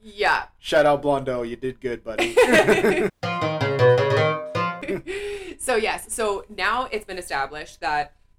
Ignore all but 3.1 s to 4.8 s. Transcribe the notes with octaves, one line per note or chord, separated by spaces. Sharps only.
F3
D#3
C#3
B2
C#3
C#3
D#3
F3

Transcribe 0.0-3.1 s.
yeah. Shout out Blondo, you did good, buddy.